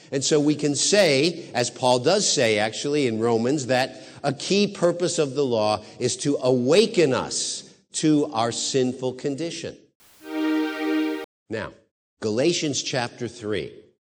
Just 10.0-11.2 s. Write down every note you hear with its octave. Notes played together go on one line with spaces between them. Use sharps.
D#4 G4 A#4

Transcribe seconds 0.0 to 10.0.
And so we can say, as Paul does say actually in Romans, that a key purpose of the law is to awaken us to our sinful condition.